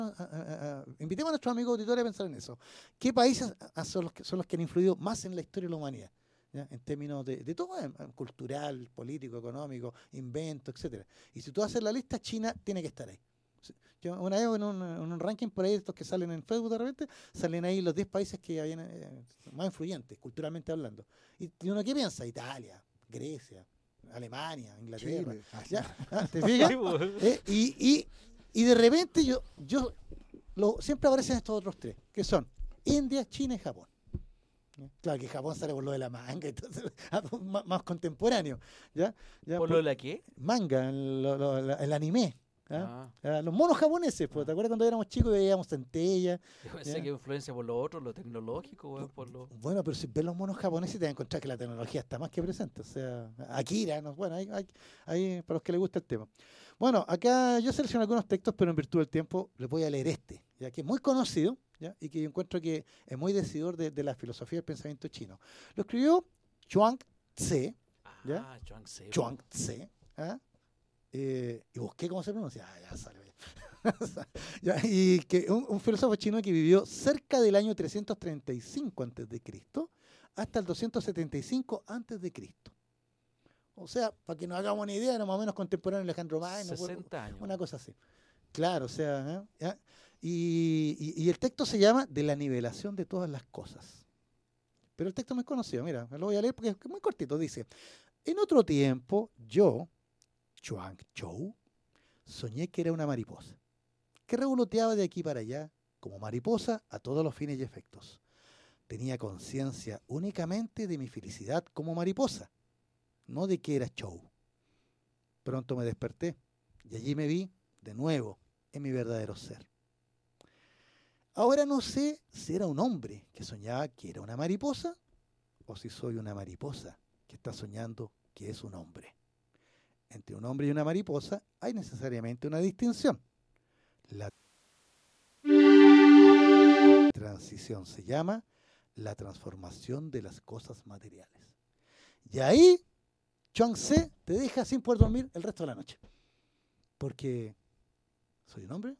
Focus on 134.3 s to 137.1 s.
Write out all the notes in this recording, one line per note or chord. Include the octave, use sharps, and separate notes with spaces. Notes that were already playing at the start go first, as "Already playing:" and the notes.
D4 G4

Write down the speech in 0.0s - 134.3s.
a, invitemos a nuestros amigos auditores a pensar en eso. ¿Qué países son los, que, son los que han influido más en la historia de la humanidad? En términos de, de todo, cultural, político, económico, invento, etcétera. Y si tú haces la lista, China tiene que estar ahí. Yo una vez en un, ranking por ahí, estos que salen en Facebook de repente, salen ahí los 10 países que habían eh, más influyentes, culturalmente hablando. Y, uno qué piensa, Italia, Grecia, Alemania, Inglaterra. ¿Ah, ¿Te fijas? Eh, y, y y de repente yo, yo lo, siempre aparecen estos otros tres, que son India, China y Japón. Claro que Japón sale por lo de la manga, entonces, más, contemporáneo. ¿ya? ¿Por lo de la qué? Manga, el anime. ¿ah? Ah. Los monos japoneses, pues, ¿te acuerdas cuando éramos chicos y veíamos centella? Yo pensé que influencia por lo otro, lo tecnológico, por lo... Bueno, pero si ves los monos japoneses te vas a encontrar que la tecnología está más que presente. O sea, Akira, ¿no? bueno, hay, hay, para los que les gusta el tema. Bueno, acá yo seleccioné algunos textos, pero en virtud del tiempo les voy a leer este, ya que es muy conocido ¿ya? y que yo encuentro que es muy decidor de, la filosofía del pensamiento chino. Lo escribió Chuang Tse. ¿ya? Ah, Chuang Tse. Chuang Tse. ¿ah? Eh, y busqué cómo se pronuncia. Ah, ya sale. y que un, filósofo chino que vivió cerca del año 335 a.C. hasta el 275 a.C. O sea, para que nos hagamos una idea, era más o menos contemporáneo Alejandro Magno. 60 años. Una cosa así. Claro, o sea, ¿eh? Y, y, el texto se llama De la nivelación de todas las cosas. Pero el texto no es conocido, mira, lo voy a leer porque es muy cortito. Dice, en otro tiempo yo, Chuang Chou, soñé que era una mariposa, que revoloteaba de aquí para allá, como mariposa a todos los fines y efectos. Tenía conciencia únicamente de mi felicidad como mariposa, no de que era Chou. Pronto me desperté y allí me vi de nuevo en mi verdadero ser. Ahora no sé si era un hombre que soñaba que era una mariposa o si soy una mariposa que está soñando que es un hombre entre un hombre y una mariposa hay necesariamente una distinción. La